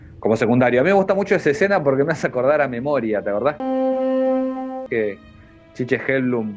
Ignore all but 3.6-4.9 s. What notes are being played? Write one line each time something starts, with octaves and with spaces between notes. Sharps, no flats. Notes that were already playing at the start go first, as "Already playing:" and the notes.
Already playing: C4
C4
C4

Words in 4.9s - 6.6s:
que Chiche Hellblum...